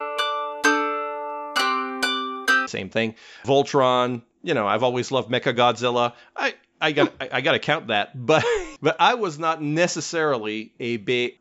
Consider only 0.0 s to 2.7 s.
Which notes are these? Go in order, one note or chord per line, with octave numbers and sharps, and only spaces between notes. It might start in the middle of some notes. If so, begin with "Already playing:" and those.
Already playing: D4 A4
D6 F#6
D4 A4 D#6 G6
C4 G4 D6 F#6
D6 F#6
C4 G4 D#6 G6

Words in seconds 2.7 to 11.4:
same thing. Voltron. You know, I've always loved Mecha Godzilla. I I got I, got to count that, but but I was not necessarily a big.